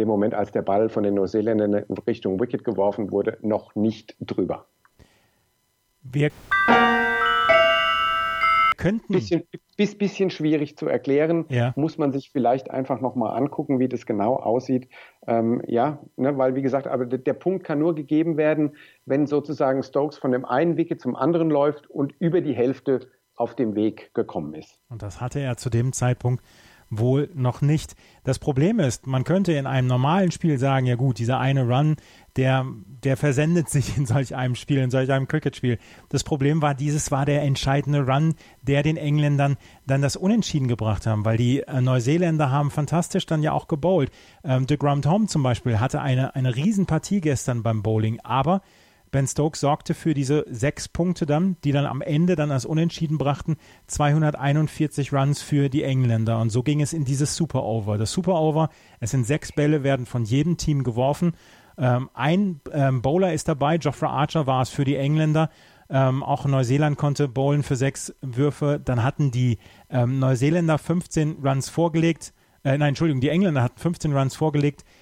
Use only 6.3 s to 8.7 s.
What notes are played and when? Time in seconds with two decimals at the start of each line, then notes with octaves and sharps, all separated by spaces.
6.51 D6 G6 B6
6.68 A#3 A#4 F#5
7.21 E6 F#6 F#7
7.49 E5 C#7 F7
8.41 E6 C7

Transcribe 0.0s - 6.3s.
dem Moment, als der Ball von den Neuseeländern in Richtung Wicket geworfen wurde, noch nicht drüber. Wir